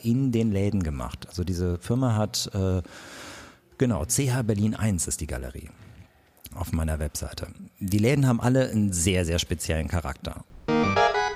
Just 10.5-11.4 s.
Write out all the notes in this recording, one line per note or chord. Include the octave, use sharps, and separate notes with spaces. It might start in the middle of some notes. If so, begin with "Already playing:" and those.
D#3 A#3
G2 D6
G#4 A#4 D5 E5 F5 G#5
G#4 F#5 B5